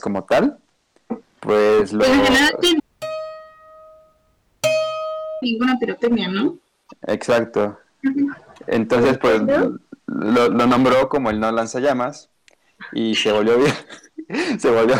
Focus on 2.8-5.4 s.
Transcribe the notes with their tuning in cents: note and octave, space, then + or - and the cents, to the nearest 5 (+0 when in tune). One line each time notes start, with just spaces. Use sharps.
D#5 +20
D#5 +20